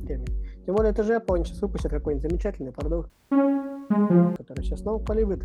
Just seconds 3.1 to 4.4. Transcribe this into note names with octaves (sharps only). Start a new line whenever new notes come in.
C#4
G#3
F3